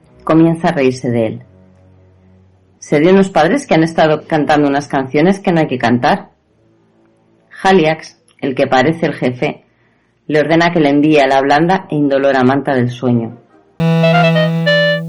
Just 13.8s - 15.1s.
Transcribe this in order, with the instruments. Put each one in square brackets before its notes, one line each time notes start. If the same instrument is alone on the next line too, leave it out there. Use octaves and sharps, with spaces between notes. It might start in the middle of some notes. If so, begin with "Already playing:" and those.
Already playing: [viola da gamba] E3
[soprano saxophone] E5
F5
E5
D#5
D5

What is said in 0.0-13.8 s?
comienza a reírse de él. ¿Se dio unos padres que han estado cantando unas canciones que no hay que cantar? Haliax, el que parece el jefe, le ordena que le envíe a la blanda e indolora manta del sueño,